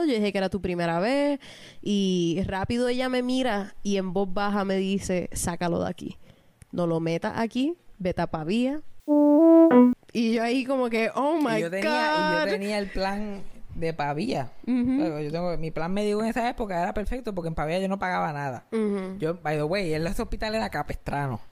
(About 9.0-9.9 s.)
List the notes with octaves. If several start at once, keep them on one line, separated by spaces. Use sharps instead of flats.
D4
E4
B3